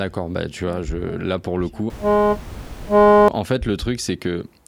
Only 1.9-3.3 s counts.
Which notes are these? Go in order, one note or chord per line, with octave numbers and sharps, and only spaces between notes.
G#3
G#3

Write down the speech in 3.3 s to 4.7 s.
En fait, le truc, c'est que